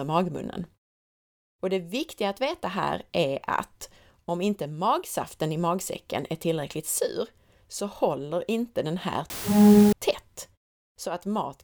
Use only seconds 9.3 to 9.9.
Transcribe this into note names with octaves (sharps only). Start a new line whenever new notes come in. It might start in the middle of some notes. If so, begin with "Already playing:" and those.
G#3